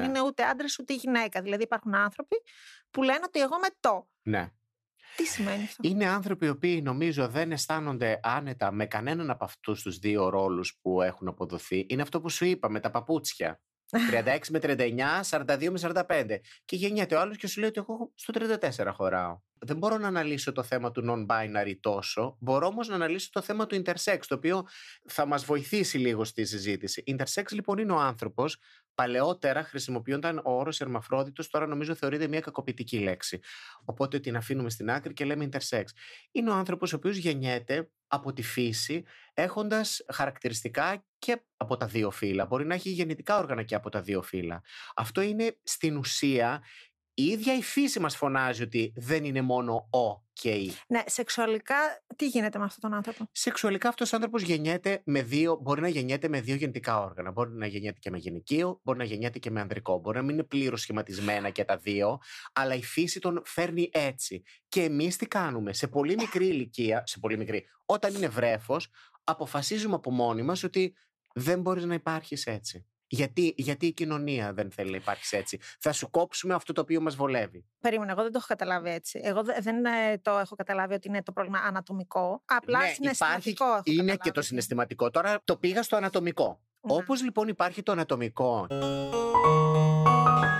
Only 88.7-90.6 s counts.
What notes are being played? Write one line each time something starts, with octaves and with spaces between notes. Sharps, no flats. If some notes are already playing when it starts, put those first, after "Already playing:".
Already playing: C#3 E6
C#4
A#3
B5
D#3 C#6
D#3
B3 C#6
D#6
G3
G#6